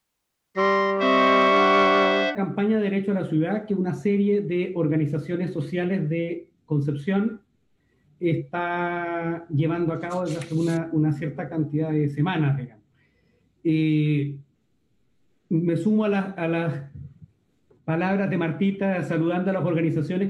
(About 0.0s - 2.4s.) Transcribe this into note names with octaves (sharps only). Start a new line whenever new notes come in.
G3 C6 A#6
C4 C5 D#5 E5 C#6
D4 F#5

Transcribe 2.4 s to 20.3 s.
campaña de Derecho a la Ciudad que una serie de organizaciones sociales de Concepción está llevando a cabo desde hace una, cierta cantidad de semanas, eh, me sumo a, a las palabras de Martita saludando a las organizaciones